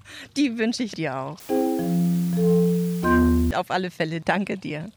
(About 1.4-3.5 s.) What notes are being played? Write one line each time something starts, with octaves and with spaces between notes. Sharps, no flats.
C4 E4 G#4 C5 G5
F3
F3 A4
D#2 B3 F4 D#5 C6 G6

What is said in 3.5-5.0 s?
Auf alle Fälle. Danke dir.